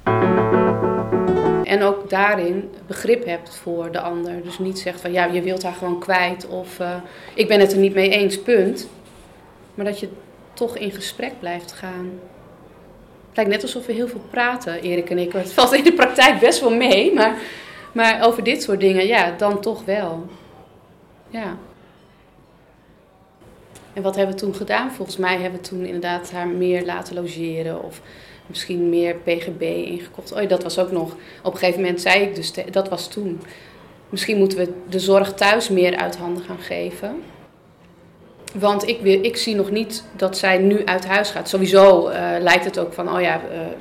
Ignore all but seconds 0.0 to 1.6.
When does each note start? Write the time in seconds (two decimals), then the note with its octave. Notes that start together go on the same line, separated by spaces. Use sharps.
0.06 A2 F#4
0.22 F#3 A3
0.31 F#4
0.37 A2 A4
0.52 F#3 A3 B4
0.67 A2
0.82 F#3 A3
0.98 A2
1.12 F#3 A3
1.27 E2 F#4
1.36 A4
1.43 E3 A3 F#4